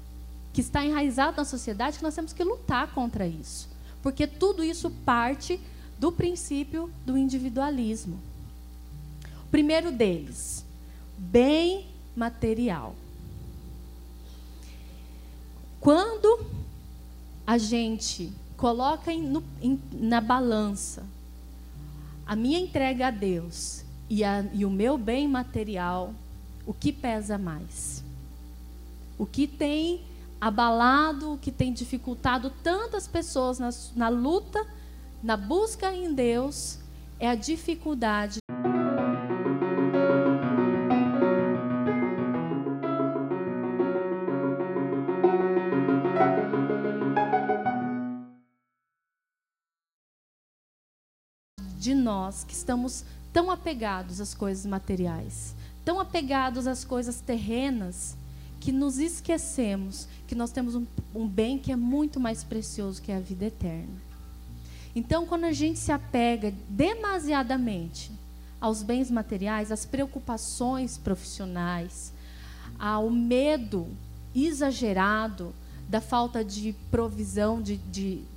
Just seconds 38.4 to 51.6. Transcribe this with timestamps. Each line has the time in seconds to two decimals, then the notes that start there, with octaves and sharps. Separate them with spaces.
38.49 B2
38.64 B2 F#4
38.75 E4
38.81 B2
38.86 C#4
38.98 B2 B3
39.13 B2
39.30 F#3
39.45 C#3
39.61 F#3
39.77 C#3
39.94 F#3 C#4
40.09 C#3
40.26 C#3
40.42 B2
40.57 F#3
40.74 B2
40.90 B2 B3
41.06 B2
41.14 C#4
41.21 F#3
41.38 B2
41.55 B2
41.70 B2
41.86 B2 G#4
42.02 F#3
42.18 B2
42.34 E3
42.51 C#3
42.66 C#3
42.83 C#3 E4
42.99 C#3
43.15 C#3
43.31 F#3
43.47 B2
43.63 F#3
43.79 F#3 C#4
43.95 F#3
44.12 F#3
44.27 C#3 C#4
44.43 C#3
44.60 F#3
44.76 C#3
44.92 C#3
45.08 F#3
45.23 F#3 F#4
45.40 F#3
45.56 F#3
45.72 C#3
45.88 C#3
46.04 F#3
46.16 E5
46.20 C#3 F#5
46.37 G#3
46.53 C#3
46.69 G#3
46.84 G#3
47.01 C#3
47.16 G#3 G#5
47.33 G#3 F#5
47.49 G#3 F#5
47.65 B2 F#5
47.81 B2